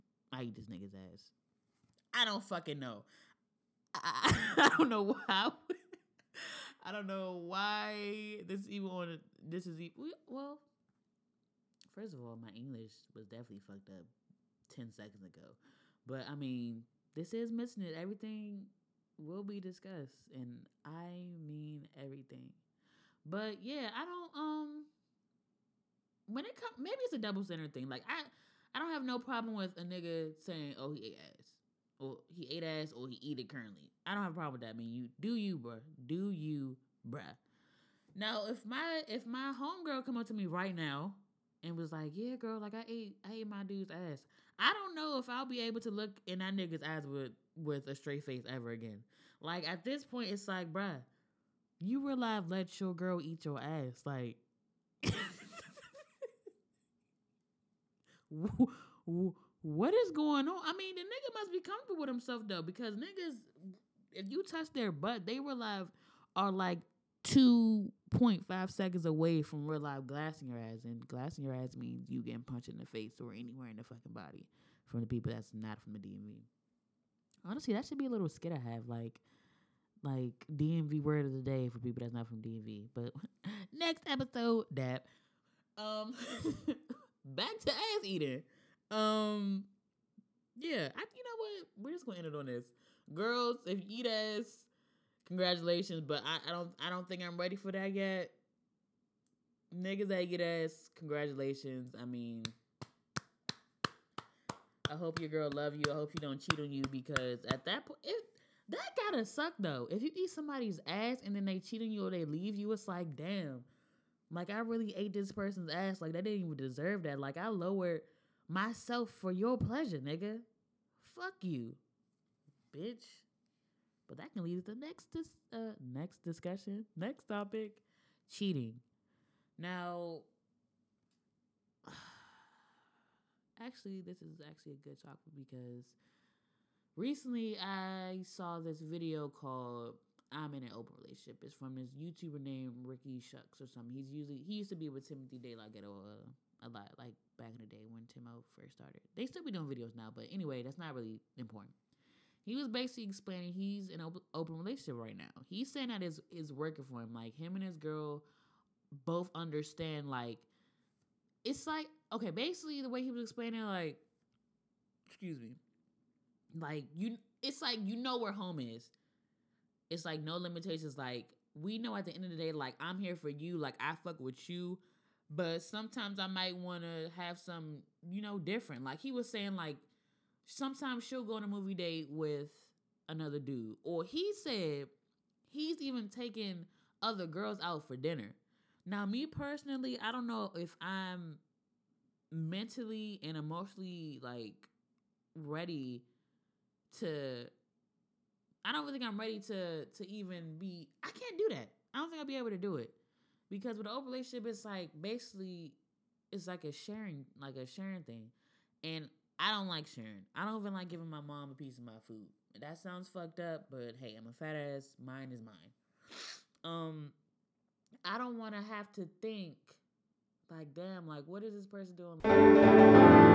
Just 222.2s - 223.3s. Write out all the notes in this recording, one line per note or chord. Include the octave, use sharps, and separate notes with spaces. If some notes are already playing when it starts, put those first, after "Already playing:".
A3
G2 G3
G3
A2 A3
G2 G3
F2 F3
E3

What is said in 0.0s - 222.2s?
I eat this nigga's ass. I don't fucking know. I, I don't know why. I don't know why this even on. This is even, well. First of all, my English was definitely fucked up ten seconds ago, but I mean, this is missing it. Everything will be discussed, and I mean everything. But yeah, I don't um when it comes maybe it's a double standard thing. Like I I don't have no problem with a nigga saying, "Oh, he ate ass," or he ate ass, or he eat it currently. I don't have a problem with that. I mean, you do you, bruh. Do you, bruh. Now, if my if my homegirl come up to me right now and was like, "Yeah, girl, like I ate I ate my dude's ass," I don't know if I'll be able to look in that nigga's eyes with with a straight face ever again. Like at this point, it's like, bruh, you realize let your girl eat your ass, like. what is going on? I mean, the nigga must be comfortable with himself though, because niggas, if you touch their butt, they real life are like two point five seconds away from real life glassing your ass, and glassing your ass means you getting punched in the face or anywhere in the fucking body from the people that's not from the DMV. Honestly, that should be a little skit I have, like like DMV word of the day for people that's not from DMV. But next episode, that um back to ass eating. Um, yeah, I, you know what? We're just gonna end it on this. Girls, if you eat ass, congratulations. But I, I don't, I don't think I'm ready for that yet. Niggas that get ass, congratulations. I mean, I hope your girl love you. I hope she don't cheat on you because at that point, it that gotta suck though. If you eat somebody's ass and then they cheat on you or they leave you, it's like, damn. Like I really ate this person's ass. Like they didn't even deserve that. Like I lowered myself for your pleasure, nigga. Fuck you, bitch. But that can lead to the next dis- uh, next discussion, next topic, cheating. Now, actually, this is actually a good topic because recently I saw this video called I'm in an open relationship. It's from this YouTuber named Ricky Shucks or something. He's usually he used to be with Timothy De La Ghetto uh, a lot, like back in the day when Timo first started. They still be doing videos now, but anyway, that's not really important. He was basically explaining he's in an open relationship right now. He's saying that is is working for him. Like him and his girl both understand. Like it's like okay, basically the way he was explaining, like excuse me, like you, it's like you know where home is it's like no limitations. Like we know at the end of the day, like I'm here for you. Like I fuck with you, but sometimes I might want to have some, you know, different. Like he was saying, like sometimes she'll go on a movie date with another dude. Or he said he's even taken other girls out for dinner. Now, me personally, I don't know if I'm mentally and emotionally like ready to I don't think I'm ready to to even be I can't do that. I don't think I'll be able to do it. Because with an open relationship, it's like basically it's like a sharing, like a sharing thing. And I don't like sharing. I don't even like giving my mom a piece of my food. That sounds fucked up, but hey, I'm a fat ass. Mine is mine. Um, I don't want to have to think like, damn, like what is this person doing?